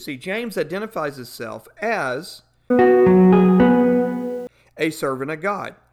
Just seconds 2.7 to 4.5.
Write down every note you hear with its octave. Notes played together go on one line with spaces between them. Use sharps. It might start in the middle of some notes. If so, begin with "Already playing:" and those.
Already playing: B3
F#4
F#3
G#4
B3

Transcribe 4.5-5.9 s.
a servant of God